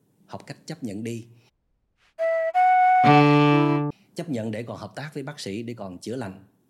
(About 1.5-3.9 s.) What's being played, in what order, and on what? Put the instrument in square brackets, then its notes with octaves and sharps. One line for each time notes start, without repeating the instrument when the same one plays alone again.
[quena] E5
F#5
[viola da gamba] D3
[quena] E4